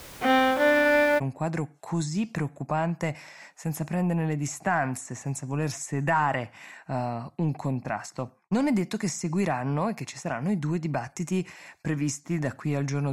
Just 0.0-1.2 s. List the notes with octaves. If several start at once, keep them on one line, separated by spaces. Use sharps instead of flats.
C4
D4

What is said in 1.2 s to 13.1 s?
un quadro così preoccupante senza prendere le distanze, senza voler sedare uh, un contrasto. Non è detto che seguiranno e che ci saranno i due dibattiti previsti da qui al giorno